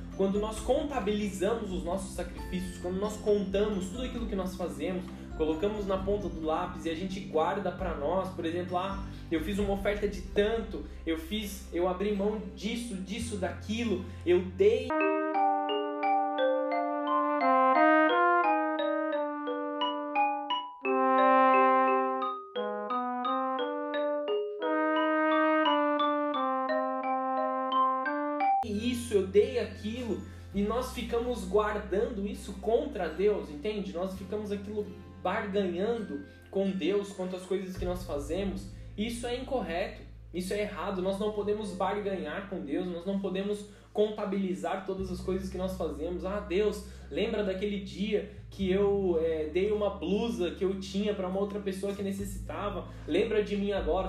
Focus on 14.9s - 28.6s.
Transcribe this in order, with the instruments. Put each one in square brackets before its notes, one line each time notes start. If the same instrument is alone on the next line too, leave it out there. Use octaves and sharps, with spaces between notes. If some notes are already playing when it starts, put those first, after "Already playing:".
Already playing: [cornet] D#4
[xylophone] G4
[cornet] D4 [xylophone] G5
[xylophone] G#4
G5
C5
F5
C6
[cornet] C4 [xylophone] F5
[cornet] D#4 [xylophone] F5
[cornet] F4 [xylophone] B4
[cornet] D#4 [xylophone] G#5
[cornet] D#4 [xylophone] D5
[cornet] D4 [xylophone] D5
[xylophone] B4
B5
G#5
B5
[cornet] C4 [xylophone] G4
[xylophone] D5
G4
G4
D#6
[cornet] G#3 [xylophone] B4
[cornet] B3 [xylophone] D#6
[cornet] C4 [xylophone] D#6
[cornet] D4 [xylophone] B4
[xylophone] D5
G#4
[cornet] D#4 [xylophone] B4
[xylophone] B5
D6
[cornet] D4 [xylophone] B5
[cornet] D4 [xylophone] D6
[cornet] C4 [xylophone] D6
[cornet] C4 [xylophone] D#5
[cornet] C4 [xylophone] G5
[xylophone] D#5
[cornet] C4 [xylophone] C6
[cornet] D4 [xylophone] G6
[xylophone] G5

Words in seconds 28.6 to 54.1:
isso, eu dei aquilo, e nós ficamos guardando isso contra Deus, entende? Nós ficamos aquilo barganhando com Deus quanto às coisas que nós fazemos. Isso é incorreto, isso é errado. Nós não podemos barganhar com Deus, nós não podemos contabilizar todas as coisas que nós fazemos. Ah, Deus, lembra daquele dia que eu é, dei uma blusa que eu tinha para uma outra pessoa que necessitava? Lembra de mim agora?